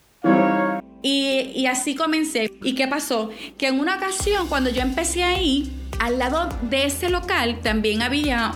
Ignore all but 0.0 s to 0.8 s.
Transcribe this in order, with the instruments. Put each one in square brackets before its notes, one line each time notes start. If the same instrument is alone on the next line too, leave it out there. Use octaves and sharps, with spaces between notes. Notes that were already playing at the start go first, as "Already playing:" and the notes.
[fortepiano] E3 G3 C4 [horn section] D#4 C#5 [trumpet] F5